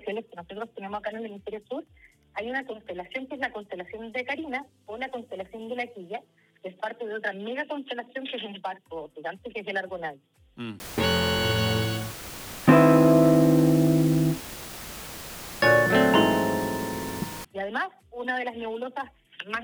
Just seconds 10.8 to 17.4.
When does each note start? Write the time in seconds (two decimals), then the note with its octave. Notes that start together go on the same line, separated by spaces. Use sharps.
10.98 F1 F3 C#5 C6 F#6
11.36 A2 F#5 C#6
12.68 D#3 C4 E4 B4 E5
15.62 A#2 D3 F#4 C#5 G#5 A6
15.90 F#3 A3 C4
16.14 G#2 E3 F3 A#5 C6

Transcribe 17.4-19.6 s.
Y además, una de las nebulosas más